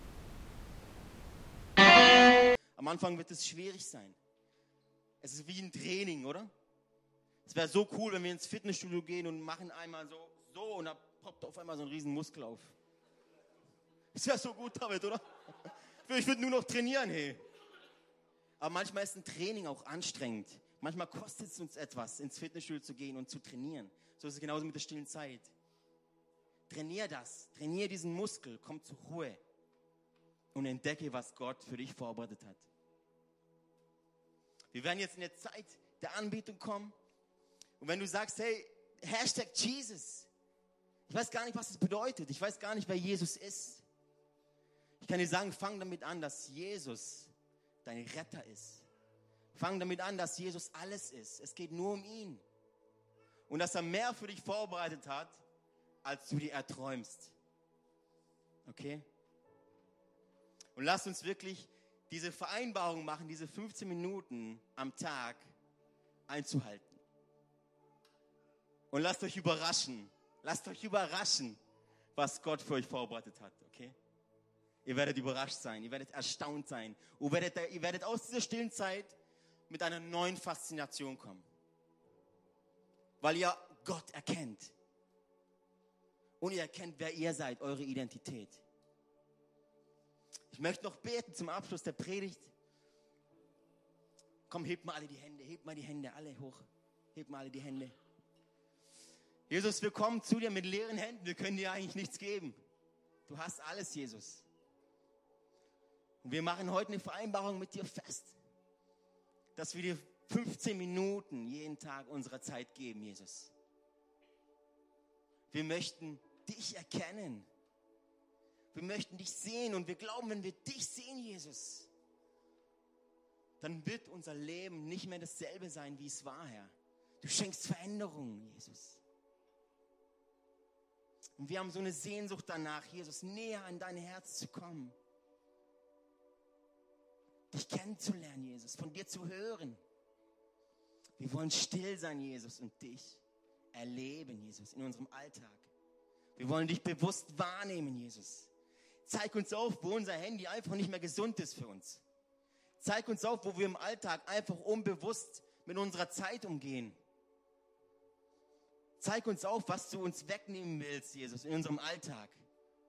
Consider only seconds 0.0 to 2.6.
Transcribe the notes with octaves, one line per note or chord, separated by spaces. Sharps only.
G3
F4
B3